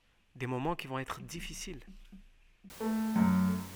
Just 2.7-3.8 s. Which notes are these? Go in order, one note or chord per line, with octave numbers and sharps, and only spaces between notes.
A3
F#2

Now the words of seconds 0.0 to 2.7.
des moments qui vont être difficiles.